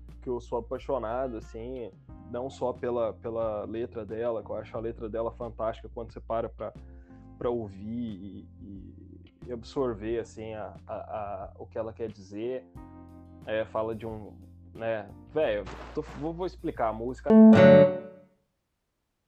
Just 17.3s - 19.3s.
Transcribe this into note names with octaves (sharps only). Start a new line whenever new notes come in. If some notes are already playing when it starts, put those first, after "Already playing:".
Already playing: A3
G2 D3 F#3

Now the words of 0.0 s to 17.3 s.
que eu sou apaixonado, assim, não só pela, pela letra dela, que eu acho a letra dela fantástica quando você para pra, pra ouvir e, e absorver, assim, a, a, a, o que ela quer dizer. É, fala de um, né, velho, vou, vou, explicar a música.